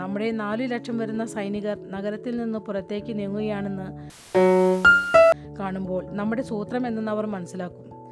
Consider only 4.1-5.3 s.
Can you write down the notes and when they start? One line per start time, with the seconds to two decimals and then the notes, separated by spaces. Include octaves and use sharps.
4.35 F#3
4.85 F6
5.14 E5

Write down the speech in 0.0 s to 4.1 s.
നമ്മുടെ നാലു ലക്ഷം വരുന്ന സൈനികർ നഗരത്തിൽ നിന്ന് പുറത്തേക്ക് നീങ്ങുകയാണെന്ന്